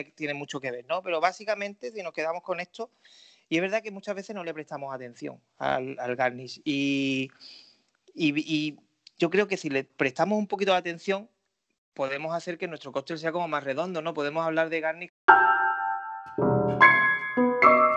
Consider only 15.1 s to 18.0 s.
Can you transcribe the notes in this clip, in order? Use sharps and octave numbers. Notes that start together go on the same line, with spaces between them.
G5 A5 E6 F6 G6
E1 C2
C6 G#6 C7 C#7
B3
D#5 C#6 D6 E6 C7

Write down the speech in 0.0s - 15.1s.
tiene mucho que ver, ¿no? Pero básicamente, si nos quedamos con esto, y es verdad que muchas veces no le prestamos atención al, garnish. Y, y, yo creo que si le prestamos un poquito de atención, podemos hacer que nuestro cóctel sea como más redondo, ¿no? Podemos hablar de garnish